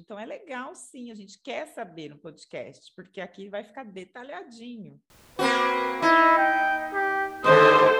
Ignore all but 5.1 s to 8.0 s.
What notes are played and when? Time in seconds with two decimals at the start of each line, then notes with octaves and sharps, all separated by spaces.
5.39 A#3 C4 F#4 B4
6.02 D#4 E4
6.38 G5
6.94 G4
7.44 D#2 G#2 D3 A4 C5 D#6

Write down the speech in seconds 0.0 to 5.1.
Então é legal sim, a gente quer saber no podcast, porque aqui vai ficar detalhadinho,